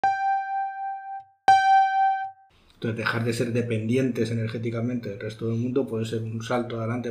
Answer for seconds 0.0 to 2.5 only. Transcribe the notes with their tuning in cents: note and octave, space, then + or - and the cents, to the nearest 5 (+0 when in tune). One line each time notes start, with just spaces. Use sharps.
G5 -5
G5 -20